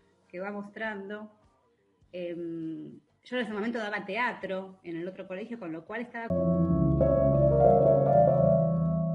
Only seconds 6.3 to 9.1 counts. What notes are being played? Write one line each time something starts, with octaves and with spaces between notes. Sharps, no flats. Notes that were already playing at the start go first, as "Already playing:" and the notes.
Already playing: F2 C#5 E5
E3
E3
C#2
C#3
C#3 C#5 E5
C#2
E3 D5
E5
E3 A#4 D5
F5
G3 C#5 E5
C#3
C#5 E5
C#3
D5 F5
E2
E2 C#5 E5
G3
E2
E2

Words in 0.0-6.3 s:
que va mostrando. Em, yo en ese momento daba teatro en el otro colegio, con lo cual estaba